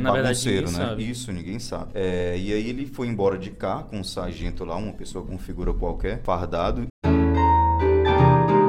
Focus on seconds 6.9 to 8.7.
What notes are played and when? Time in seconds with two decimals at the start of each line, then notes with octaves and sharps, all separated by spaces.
7.04 E2 A3 C#4 E5
7.34 C5 A#5
7.79 A3 D4 G4 B4
8.05 A#3 B3 D5 G5 A5 A6
8.18 C3 E3 D4 F4 G#4 A#4
8.48 G3 G#3 A#3 C4 D#4